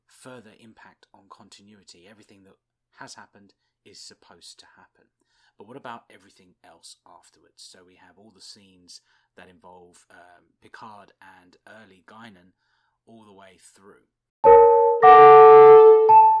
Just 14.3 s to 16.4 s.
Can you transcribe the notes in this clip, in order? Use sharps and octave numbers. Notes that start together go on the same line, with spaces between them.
A#4 C#5 A5
A4 F#5 D6 A#6
A5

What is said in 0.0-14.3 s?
further impact on continuity. Everything that has happened is supposed to happen. But what about everything else afterwards? So we have all the scenes that involve um, Picard and early Guinan all the way through